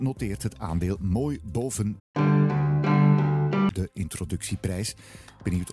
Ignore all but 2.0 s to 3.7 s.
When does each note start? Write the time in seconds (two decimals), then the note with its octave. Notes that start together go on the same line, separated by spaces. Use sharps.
2.16 D3 G3
2.50 D2
2.84 D3 G3
3.18 D2
3.53 G3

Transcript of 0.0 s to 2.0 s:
noteert het aandeel mooi boven